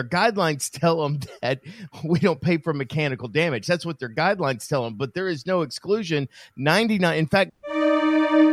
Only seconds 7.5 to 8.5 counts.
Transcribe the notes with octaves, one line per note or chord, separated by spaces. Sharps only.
D#4 D5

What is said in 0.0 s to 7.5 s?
guidelines tell them that we don't pay for mechanical damage. That's what their guidelines tell them, but there is no exclusion. 99, in fact,